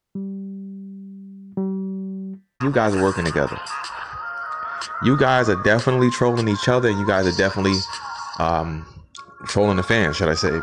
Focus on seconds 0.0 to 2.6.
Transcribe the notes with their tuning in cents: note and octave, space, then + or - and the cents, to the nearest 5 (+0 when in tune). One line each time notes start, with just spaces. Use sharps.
G3 -10
G3 -40